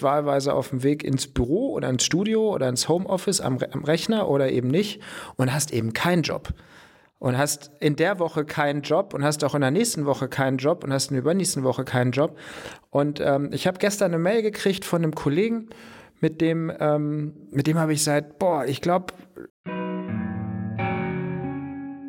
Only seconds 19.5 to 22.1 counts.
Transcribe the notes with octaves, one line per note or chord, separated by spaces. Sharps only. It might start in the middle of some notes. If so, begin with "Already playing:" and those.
F#3 D#4 B4
F#2 A2
F2 C#3 F#4 C#5 G5 A#5
C#4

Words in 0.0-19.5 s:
wahlweise auf dem Weg ins Büro oder ins Studio oder ins Homeoffice am, am Rechner oder eben nicht und hast eben keinen Job und hast in der Woche keinen Job und hast auch in der nächsten Woche keinen Job und hast in der übernächsten Woche keinen Job. Und ähm, ich habe gestern eine Mail gekriegt von einem Kollegen, mit dem, ähm, mit dem habe ich seit, boah, ich glaube,